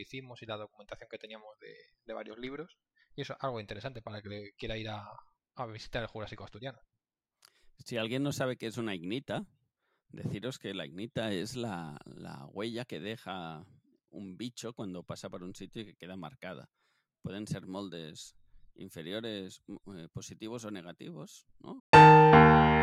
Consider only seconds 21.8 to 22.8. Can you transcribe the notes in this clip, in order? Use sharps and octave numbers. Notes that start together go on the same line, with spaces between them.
D#3 A5
D#2